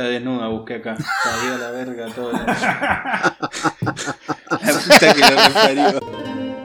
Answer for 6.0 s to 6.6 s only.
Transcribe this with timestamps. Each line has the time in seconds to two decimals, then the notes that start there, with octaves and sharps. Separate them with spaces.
6.01 A#4
6.07 D#4
6.13 C5
6.19 D4
6.25 C4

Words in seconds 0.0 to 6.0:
desnuda, busqué acá. Cagué a la verga todo. La, la puta que lo reparió.